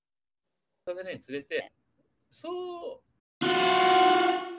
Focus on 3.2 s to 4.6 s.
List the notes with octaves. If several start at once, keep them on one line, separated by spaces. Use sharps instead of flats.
F4 F#4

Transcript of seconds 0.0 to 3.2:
それにつれて、そ